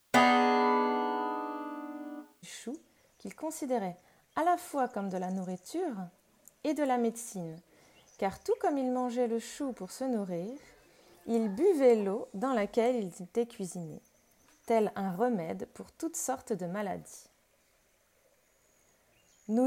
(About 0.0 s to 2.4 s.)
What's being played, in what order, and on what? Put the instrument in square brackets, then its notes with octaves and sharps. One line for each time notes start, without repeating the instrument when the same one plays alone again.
[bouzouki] B3 D4 D#4 G#4